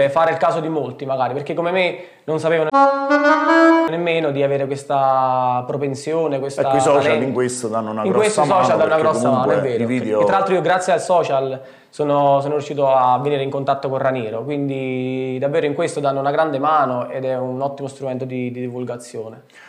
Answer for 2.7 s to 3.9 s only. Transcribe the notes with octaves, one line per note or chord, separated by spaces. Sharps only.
C#4
D4
D4
D#4
E4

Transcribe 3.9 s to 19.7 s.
nemmeno di avere questa propensione, questa ecco, i social talento. in questo danno una in grossa mano. In questo social danno una grossa mano, è vero. Video... E tra l'altro io grazie al social sono, sono, riuscito a venire in contatto con Raniero, quindi davvero in questo danno una grande mano ed è un ottimo strumento di, di divulgazione.